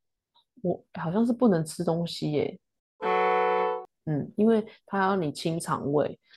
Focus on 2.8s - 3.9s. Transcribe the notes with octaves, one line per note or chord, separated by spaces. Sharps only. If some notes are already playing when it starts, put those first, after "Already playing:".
F#3 A4 B4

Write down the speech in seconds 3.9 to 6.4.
嗯，因为他要你清肠胃，